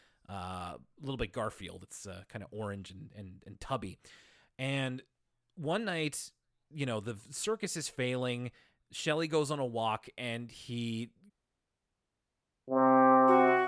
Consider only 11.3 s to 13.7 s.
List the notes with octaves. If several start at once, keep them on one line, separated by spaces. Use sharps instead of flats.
C3
F#4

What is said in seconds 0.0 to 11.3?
Uh, a little bit Garfield. It's uh, kind of orange and, and, and tubby. And one night, you know, the circus is failing. Shelley goes on a walk and he